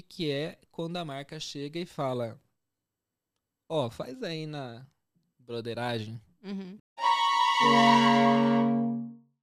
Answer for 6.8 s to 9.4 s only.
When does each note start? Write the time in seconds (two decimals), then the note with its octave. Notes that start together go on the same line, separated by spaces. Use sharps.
7.01 A#5 B5 C#6
7.63 C#3 A#3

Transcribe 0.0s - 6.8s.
que é quando a marca chega e fala: Ó, faz aí na broderagem, Uhum.